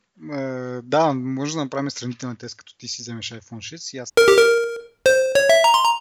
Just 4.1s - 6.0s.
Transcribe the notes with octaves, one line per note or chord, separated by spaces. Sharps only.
A#4
G4
A#4
C5
C#5
E5
A#5
C6
A#5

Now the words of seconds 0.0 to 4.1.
Е, да, може да направим сравнителен тест, като ти си вземеш iPhone 6 и аз